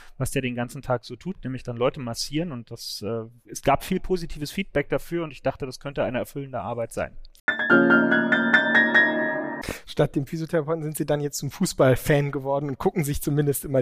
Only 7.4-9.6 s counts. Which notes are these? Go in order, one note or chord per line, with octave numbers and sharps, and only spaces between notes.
A6
G#6
C#3 F3 A#3 C#4 F6 G6
F6 G6
F#6 G#6
G6 A6
G6 A6
G#6 A#6
G#6 A#6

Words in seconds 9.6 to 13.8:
Statt dem Physiotherapeuten sind sie dann jetzt zum Fußballfan geworden und gucken sich zumindest immer